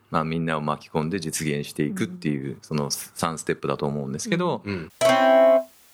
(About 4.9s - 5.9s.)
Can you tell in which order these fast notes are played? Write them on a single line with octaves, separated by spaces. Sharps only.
E4 C#4 C4